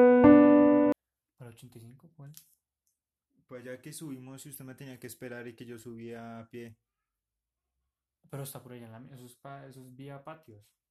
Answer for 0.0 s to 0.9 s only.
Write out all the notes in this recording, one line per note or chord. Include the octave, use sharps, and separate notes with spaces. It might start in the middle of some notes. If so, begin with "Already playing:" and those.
Already playing: B3
D4